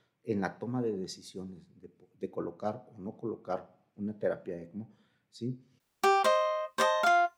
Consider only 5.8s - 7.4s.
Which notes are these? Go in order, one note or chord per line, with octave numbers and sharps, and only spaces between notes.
G4
C5 D#5
C5 D5 D#5 A5
F4 F5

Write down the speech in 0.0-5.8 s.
en la toma de decisiones de, de colocar o no colocar una terapia ECMO, ¿sí?